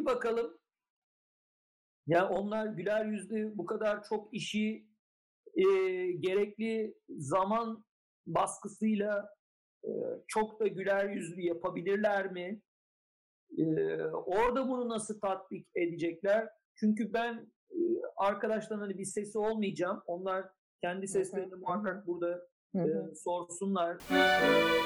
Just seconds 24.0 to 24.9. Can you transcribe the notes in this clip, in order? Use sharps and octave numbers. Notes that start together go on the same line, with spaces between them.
F#3 C#4 D5 F#5
E3 A3 C#4 B4 D5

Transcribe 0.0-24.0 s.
bakalım. Ya yani onlar güler yüzlü bu kadar çok işi e, gerekli zaman baskısıyla e, çok da güler yüzlü yapabilirler mi? E, orada bunu nasıl tatbik edecekler? Çünkü ben arkadaşların hani bir sesi olmayacağım. Onlar kendi seslerini muhakkak burada e, sorsunlar